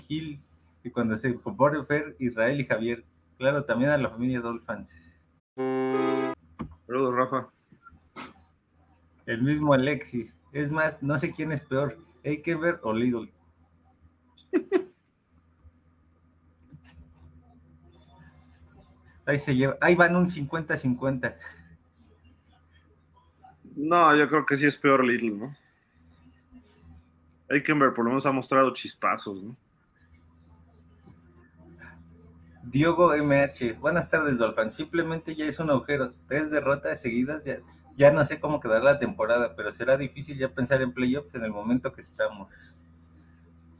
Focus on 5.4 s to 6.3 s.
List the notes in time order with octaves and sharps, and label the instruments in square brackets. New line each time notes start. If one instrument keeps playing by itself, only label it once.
[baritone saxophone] C3
[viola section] E4 G#4